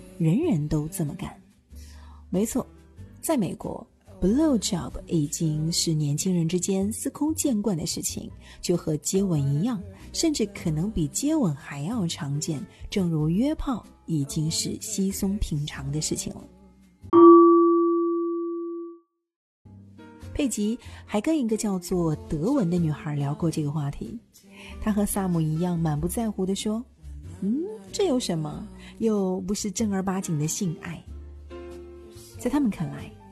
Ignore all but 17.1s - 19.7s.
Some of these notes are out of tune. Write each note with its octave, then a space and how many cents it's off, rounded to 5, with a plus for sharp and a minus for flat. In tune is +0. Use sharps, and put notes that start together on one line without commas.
F4 -45 D6 -35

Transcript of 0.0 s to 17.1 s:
人人都这么干。没错，在美国。Blow job 已经是年轻人之间司空见惯的事情，就和接吻一样，甚至可能比接吻还要常见。正如约炮已经是稀松平常的事情了。